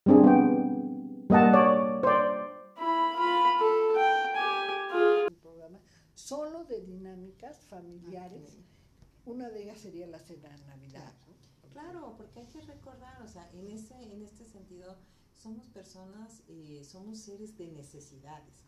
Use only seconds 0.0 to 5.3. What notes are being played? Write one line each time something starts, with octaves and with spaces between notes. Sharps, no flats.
G3 G#3 C4 D4 G#4
B3 G5
G3 A#3 D#5 F#5 A5
C#5 D5
C5 D5
E4 B5
F4 B5
A4
G5
G4 G#5
F4 G#4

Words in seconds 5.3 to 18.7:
un programa solo de dinámicas familiares. Una de ellas sería la cena de Navidad. Claro, porque hay que recordar, o sea, en este, en este sentido, somos personas, eh, somos seres de necesidades,